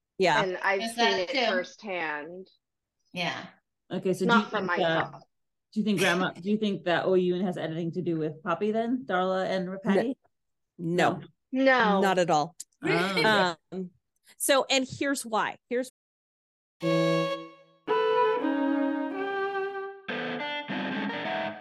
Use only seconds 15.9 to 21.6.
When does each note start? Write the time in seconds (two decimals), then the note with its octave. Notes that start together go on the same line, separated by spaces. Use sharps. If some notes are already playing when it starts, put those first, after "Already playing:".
16.83 E3 C#5
17.88 A4 B4
18.41 C#4 D#4
19.15 G4
20.09 B3 A4 B4 C5
20.40 D4
20.69 G3 B3 C4 D4 D#4 F4
20.91 G3 G#3 C4 C#4 D#4 A4
21.09 D4 A#4
21.25 G#2 D#4 E5 F#5 A#5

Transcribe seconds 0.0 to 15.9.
yeah. and I've There's seen it too. firsthand. yeah Okay, so Not from my that, do you think grandma do you think that Oyuun has anything to do with Poppy then, Darla and Patty? No, No, not at all. Ah. Um, so, and here's why. Here's